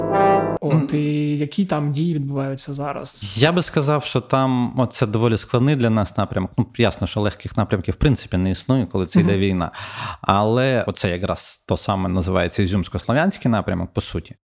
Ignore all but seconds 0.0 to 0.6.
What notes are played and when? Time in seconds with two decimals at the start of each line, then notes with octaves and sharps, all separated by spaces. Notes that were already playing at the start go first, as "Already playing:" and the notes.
Already playing: G#1 G#2 E3
0.10 G3 G4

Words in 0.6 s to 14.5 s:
От і які там дії відбуваються зараз? Я би сказав, що там це доволі складний для нас напрямок. Ну ясно, що легких напрямків в принципі не існує, коли це йде війна. Але оце якраз то саме називається Ізюмсько-Слов'янський напрямок, по суті.